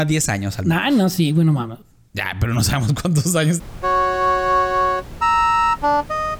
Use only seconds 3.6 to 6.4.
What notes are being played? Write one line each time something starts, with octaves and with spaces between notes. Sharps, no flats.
F#4 C#5
A#5 E6
D4
D#5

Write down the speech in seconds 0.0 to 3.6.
10 años al menos. Nah, no, sí, bueno, mames. Ya, pero no sabemos cuántos años